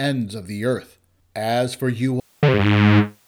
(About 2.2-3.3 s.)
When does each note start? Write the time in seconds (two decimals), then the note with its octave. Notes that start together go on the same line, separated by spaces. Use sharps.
2.43 D3
2.48 C3
2.54 G#2
2.59 G2
2.65 G#2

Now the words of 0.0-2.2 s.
ends of the earth. As for you